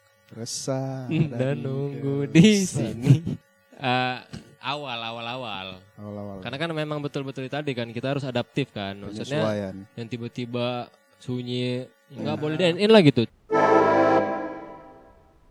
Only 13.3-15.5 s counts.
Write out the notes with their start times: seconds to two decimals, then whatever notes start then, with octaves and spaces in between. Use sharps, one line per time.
13.51 G#2 D#3 G3 C4 E4 A4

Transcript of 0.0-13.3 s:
Resah dan nunggu di sini. Eh, awal awal awal Awal-awal. karena kan memang betul-betul tadi kan kita harus adaptif kan. Maksudnya penyesuaian. yang tiba-tiba sunyi nggak boleh dine in lah gitu.